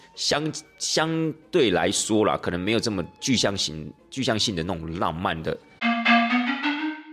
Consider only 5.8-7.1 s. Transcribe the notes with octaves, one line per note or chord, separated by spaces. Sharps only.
A#3
A#3
B3
C#4
D4
D#4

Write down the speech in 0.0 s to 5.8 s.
相相对来说啦，可能没有这么具象型、具象性的那种浪漫的